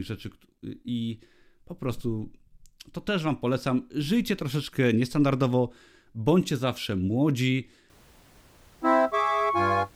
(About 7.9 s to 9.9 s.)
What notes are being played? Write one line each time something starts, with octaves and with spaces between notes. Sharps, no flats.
C4 E4 E5
G#4 E5 C#6 D6
G2 F4 G#5